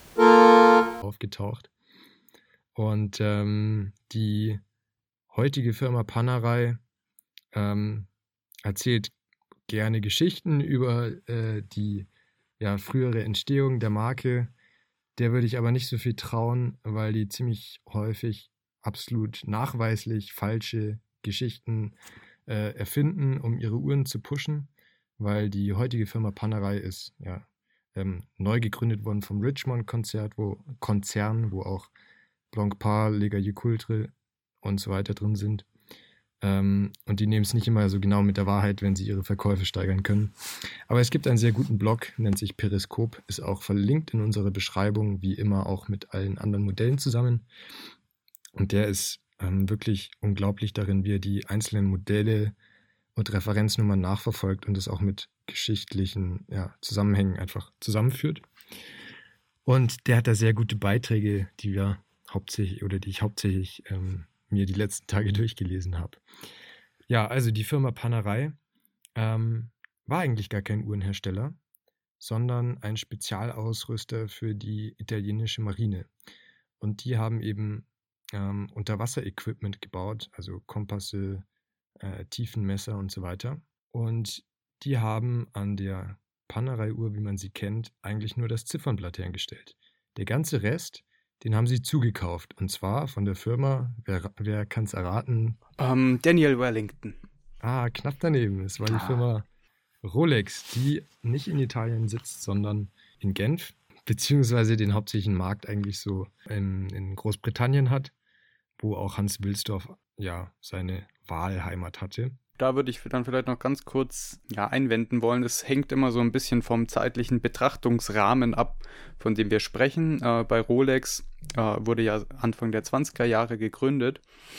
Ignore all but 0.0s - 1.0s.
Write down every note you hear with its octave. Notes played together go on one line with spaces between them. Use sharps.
A#3 F4 A4 A#4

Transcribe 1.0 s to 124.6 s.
aufgetaucht. Und ähm, die heutige Firma Panerai ähm, erzählt gerne Geschichten über äh, die ja, frühere Entstehung der Marke. Der würde ich aber nicht so viel trauen, weil die ziemlich häufig absolut nachweislich falsche Geschichten äh, erfinden, um ihre Uhren zu pushen, weil die heutige Firma Panerai ist ja ähm, neu gegründet worden vom Richmond Konzert, wo Konzern, wo auch Blancpain, Lega Jucultre und so weiter drin sind. Ähm, und die nehmen es nicht immer so genau mit der Wahrheit, wenn sie ihre Verkäufe steigern können. Aber es gibt einen sehr guten Blog, nennt sich Periskop, ist auch verlinkt in unserer Beschreibung, wie immer auch mit allen anderen Modellen zusammen. Und der ist ähm, wirklich unglaublich darin, wie er die einzelnen Modelle und Referenznummern nachverfolgt und das auch mit geschichtlichen ja, Zusammenhängen einfach zusammenführt. Und der hat da sehr gute Beiträge, die wir hauptsächlich oder die ich hauptsächlich ähm, mir die letzten Tage durchgelesen habe. Ja, also die Firma Panerei ähm, war eigentlich gar kein Uhrenhersteller, sondern ein Spezialausrüster für die italienische Marine. Und die haben eben ähm, Unterwasser-Equipment gebaut, also Kompasse, äh, Tiefenmesser und so weiter. Und die haben an der Panerei-Uhr, wie man sie kennt, eigentlich nur das Ziffernblatt hergestellt. Der ganze Rest den haben sie zugekauft. Und zwar von der Firma, wer, wer kann es erraten? Um, ähm, Daniel Wellington. Ah, knapp daneben. Es war die ah. Firma Rolex, die nicht in Italien sitzt, sondern in Genf, beziehungsweise den hauptsächlichen Markt eigentlich so in, in Großbritannien hat, wo auch Hans Wilsdorf ja seine Wahlheimat hatte da würde ich dann vielleicht noch ganz kurz ja, einwenden wollen. Es hängt immer so ein bisschen vom zeitlichen Betrachtungsrahmen ab, von dem wir sprechen. Äh, bei Rolex äh, wurde ja Anfang der 20er Jahre gegründet